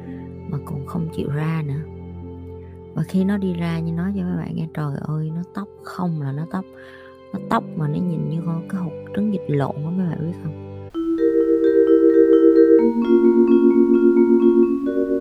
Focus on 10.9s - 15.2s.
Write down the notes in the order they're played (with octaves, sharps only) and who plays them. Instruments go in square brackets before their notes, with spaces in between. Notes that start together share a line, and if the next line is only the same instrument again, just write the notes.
[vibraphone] E4
G4 A#4
E4
G4 A#4
E4
G4 A#4
E4
G4 A#4
A#3
C#4 F4
A#3
C#4 F4
A#3
C#4 F4
A#3
C#4 F4
C#4
F#4 A#4 D5